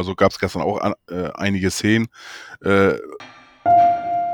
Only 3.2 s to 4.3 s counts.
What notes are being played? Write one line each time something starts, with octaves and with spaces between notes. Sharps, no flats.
F5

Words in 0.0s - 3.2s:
So gab es gestern auch an, äh, einige Szenen, äh,